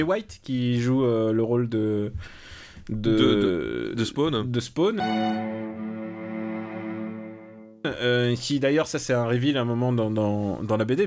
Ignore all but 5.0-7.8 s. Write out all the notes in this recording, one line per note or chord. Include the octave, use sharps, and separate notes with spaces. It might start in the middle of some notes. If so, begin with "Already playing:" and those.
Already playing: A2 F#3 F#5
A2 F#3